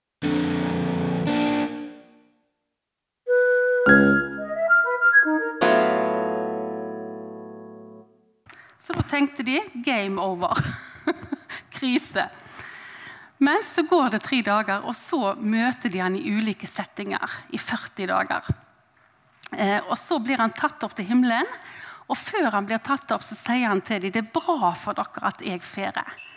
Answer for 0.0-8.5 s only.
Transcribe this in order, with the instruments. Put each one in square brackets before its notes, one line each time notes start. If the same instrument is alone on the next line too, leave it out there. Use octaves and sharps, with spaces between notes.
[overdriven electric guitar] F2 D3
A#3 D4
[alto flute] B4
[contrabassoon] C#2 [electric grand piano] F6 G#6
[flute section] D#5
E5
F6
B4
F6
G#6
D#4
A#4
[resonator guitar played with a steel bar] A2 F#3 A3 B3 F4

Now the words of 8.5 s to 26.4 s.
Så da tenkte de 'game over'. krise. Men så går det tre dager, og så møter de han i ulike settinger i 40 dager. Eh, og Så blir han tatt opp til himmelen, og før han blir tatt opp, så sier han til dem det er bra for dere at jeg ferer.